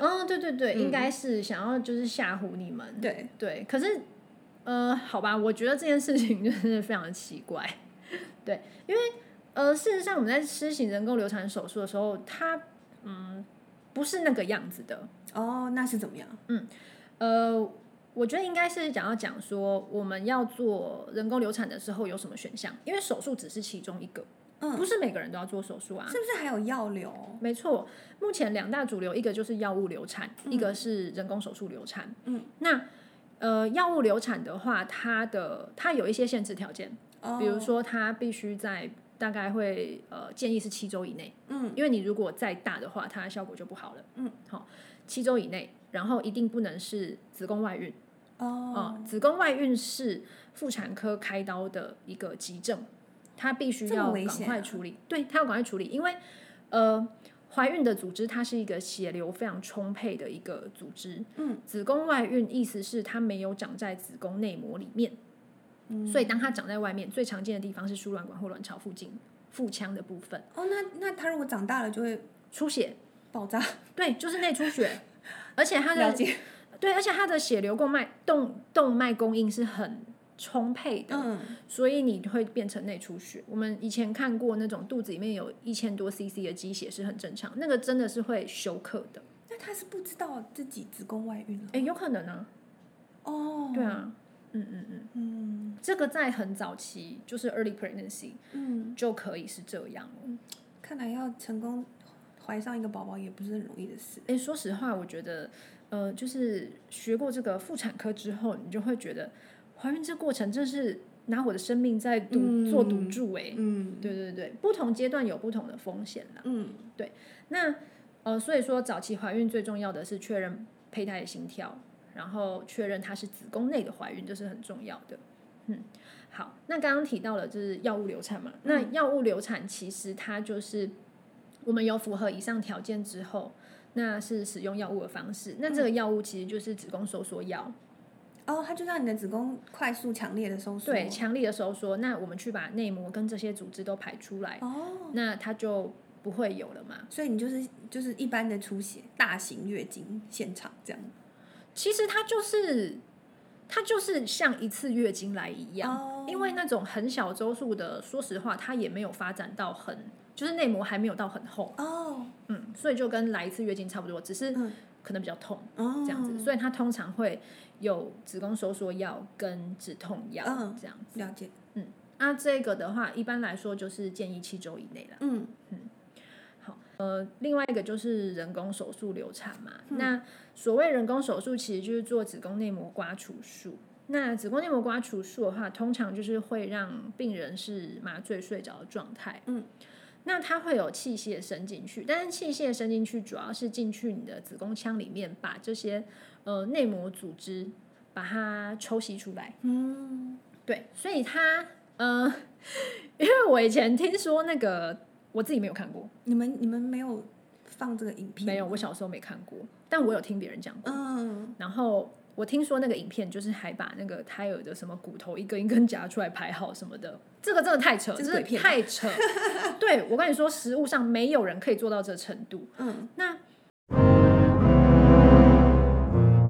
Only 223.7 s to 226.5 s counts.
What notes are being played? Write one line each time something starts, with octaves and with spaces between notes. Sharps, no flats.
F#1 G#2 C3 D#3 C4
C2 C#3 E3 G#3 B3 C4
F2 A#2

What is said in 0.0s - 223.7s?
嗯，对对对，嗯应该是想要就是吓唬你们。对，对，可是呃，好吧，我觉得这件事情就是非常的奇怪。对，因为呃，事实上我们在施行人工流产手术的时候，它嗯不是那个样子的。哦，那是怎么样？嗯呃，我觉得应该是想要讲说，我们要做人工流产的时候有什么选项，因为手术只是其中一个，嗯不是每个人都要做手术啊。是不是还有药流？没错，目前两大主流，一个就是药物流产，一个是人工手术流产。嗯，那呃，药物流产的话，它的它有一些限制条件，哦，比如说它必须在大概会呃建议是七周以内，嗯，因为你如果再大的话，它的效果就不好了。嗯，好，七周以内，然后一定不能是子宫外孕。哦，哦，子宫外孕是妇产科开刀的一个急症，它必须要赶快处理。对，它要赶快处理，因为呃，怀孕的组织它是一个血流非常充沛的一个组织。嗯，子宫外孕意思是它没有长在子宫内膜里面，嗯所以当它长在外面，最常见的地方是输卵管或卵巢附近腹腔的部分哦，那那它如果长大了就会出血。爆炸。对，就是内出血，而且它的。对，而且它的血流供脉动动脉供应是很充沛的。嗯，所以你会变成内出血。我们以前看过那种肚子里面有一千多 CC 的积血是很正常，那个真的是会休克的。那他是不知道自己子宫外孕了。哎，有可能啊，哦，对，啊，嗯嗯嗯，嗯这个在很早期就是 early pregnancy 嗯，就可以是这样了。看来要成功怀上一个宝宝也不是很容易的事。哎，说实话，我觉得，呃，就是学过这个妇产科之后，你就会觉得怀孕这过程真是拿我的生命在赌、做赌注哎、嗯对对对，不同阶段有不同的风险啦。嗯对那呃，所以说早期怀孕最重要的是确认胚胎的心跳，然后确认它是子宫内的怀孕，这是很重要的。嗯，好，那刚刚提到了就是药物流产嘛，那药物流产其实它就是我们有符合以上条件之后，那是使用药物的方式。那这个药物其实就是子宫收缩药，哦，它就让你的子宫快速强烈的收缩。对，强烈的收缩。那我们去把内膜跟这些组织都排出来，哦，那它就不会有了嘛。所以你就是就是一般的出血，大型月经现场这样。其实它就是它就是像一次月经来一样，哦因为那种很小周数的，说实话，它也没有发展到很，就是内膜还没有到很厚，哦嗯，所以就跟来一次月经差不多，只是嗯可能比较痛哦，这样子，所以它通常会有子宫收缩药跟止痛药嗯这样子。了解。嗯那这个的话，一般来说就是建议七周以内了。嗯呃，另外一个就是人工手术流产嘛。嗯那所谓人工手术，其实就是做子宫内膜刮除术。那子宫内膜刮除术的话，通常就是会让病人是麻醉睡着的状态。嗯，那它会有器械伸进去，但是器械伸进去主要是进去你的子宫腔里面，把这些呃内膜组织把它抽吸出来。嗯对，所以它呃，因为我以前听说那个我自己没有看过，你们你们没有放这个影片？没有，我小时候没看过，但我有听别人讲过。嗯然后我听说那个影片就是还把那个胎儿的什么骨头一根一根夹出来排好什么的，这个真的太扯，太扯。对我跟你说，实物上没有人可以做到这程度。嗯那